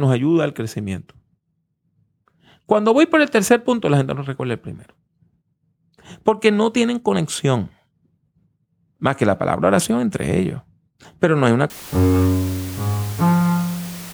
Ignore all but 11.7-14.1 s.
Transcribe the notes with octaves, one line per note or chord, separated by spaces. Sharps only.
F#2
G#2
F3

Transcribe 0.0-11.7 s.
nos ayuda al crecimiento. Cuando voy por el tercer punto, la gente no recuerda el primero. Porque no tienen conexión. Más que la palabra oración entre ellos. Pero no hay una